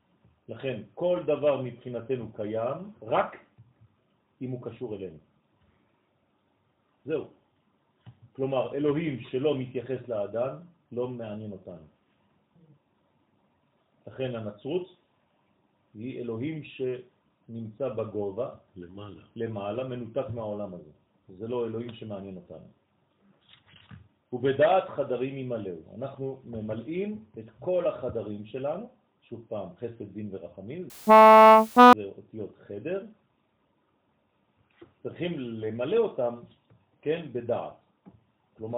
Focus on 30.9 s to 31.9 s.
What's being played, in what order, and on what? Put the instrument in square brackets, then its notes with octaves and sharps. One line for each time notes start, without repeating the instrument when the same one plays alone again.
[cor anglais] A3
B3